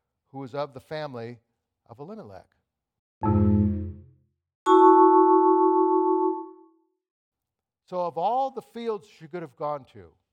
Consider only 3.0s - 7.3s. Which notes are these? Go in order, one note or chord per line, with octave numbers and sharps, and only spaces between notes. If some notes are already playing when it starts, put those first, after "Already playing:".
F2 G#2 C3
E4 F#4 A5 C#6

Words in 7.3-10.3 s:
So, of all the fields she could have gone to,